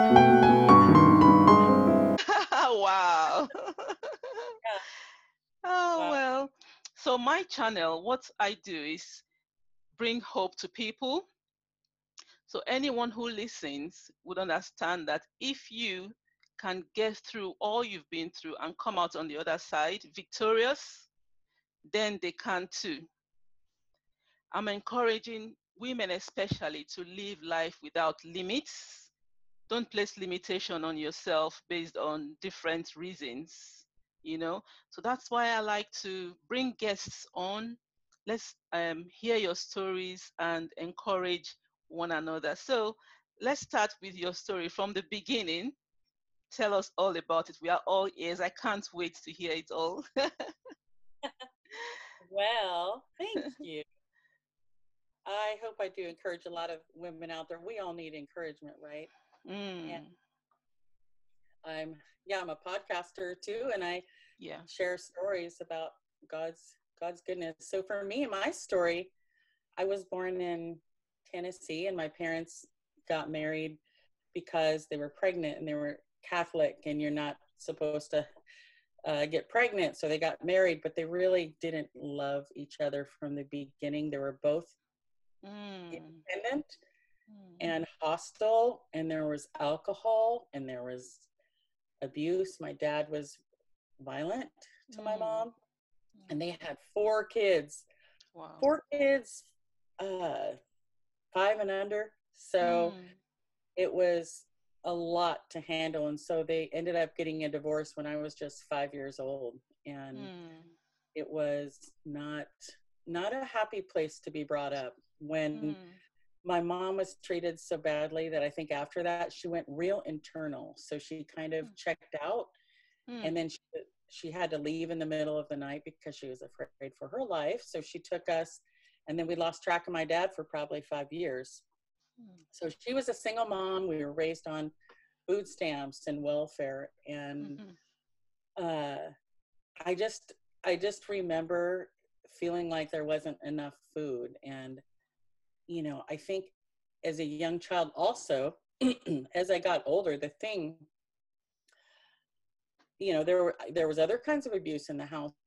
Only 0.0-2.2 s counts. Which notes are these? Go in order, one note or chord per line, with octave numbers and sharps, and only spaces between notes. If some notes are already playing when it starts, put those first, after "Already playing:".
Already playing: A3 F#5
B2
G5
B2
G#5
B2
G2 C#6
D#3
C6
D#3
B5
G2
G#3 C6
C4
E4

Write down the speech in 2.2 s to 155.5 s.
wow. yeah. Oh wow. well. So my channel, what I do is bring hope to people so anyone who listens would understand that if you can get through all you've been through and come out on the other side victorious, then they can too. I'm encouraging women especially to live life without limits. Don't place limitation on yourself based on different reasons, you know. So that's why I like to bring guests on. Let's um, hear your stories and encourage one another. So let's start with your story from the beginning. Tell us all about it. We are all ears. I can't wait to hear it all. well, thank you. I hope I do encourage a lot of women out there. We all need encouragement, right? Mm. And I'm yeah, I'm a podcaster too, and I yeah share stories about God's God's goodness. So for me, my story, I was born in Tennessee, and my parents got married because they were pregnant and they were Catholic, and you're not supposed to uh, get pregnant. So they got married, but they really didn't love each other from the beginning. They were both mm. independent mm. and hostile, and there was alcohol and there was abuse. My dad was violent to mm. my mom, and they had four kids. Wow. Four kids, uh, five and under. So, mm. it was a lot to handle and so they ended up getting a divorce when i was just five years old and mm. it was not not a happy place to be brought up when mm. My mom was treated so badly that i think after that she went real internal so she kind of mm. checked out and hmm. then she, she had to leave in the middle of the night because she was afraid for her life so she took us and then we lost track of my dad for probably five years so she was a single mom. We were raised on food stamps and welfare, and mm-hmm. uh, I just I just remember feeling like there wasn't enough food, and you know I think as a young child also as I got older, the thing you know there were there was other kinds of abuse in the house